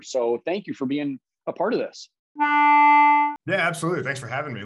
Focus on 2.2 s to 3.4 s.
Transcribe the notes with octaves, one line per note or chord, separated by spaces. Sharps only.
D4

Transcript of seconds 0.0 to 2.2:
So thank you for being a part of this.